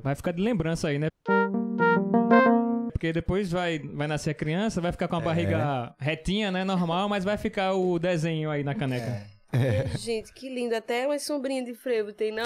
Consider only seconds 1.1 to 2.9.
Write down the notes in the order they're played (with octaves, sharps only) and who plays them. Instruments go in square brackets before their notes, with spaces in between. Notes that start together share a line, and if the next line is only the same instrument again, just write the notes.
[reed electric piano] G3 [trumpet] A#4
[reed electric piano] A#3
[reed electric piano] F3 [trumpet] A#4
[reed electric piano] G3
A#3
[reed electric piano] A#3 [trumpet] C5
[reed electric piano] C4
A#3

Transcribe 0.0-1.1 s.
Vai ficar de lembrança aí, né?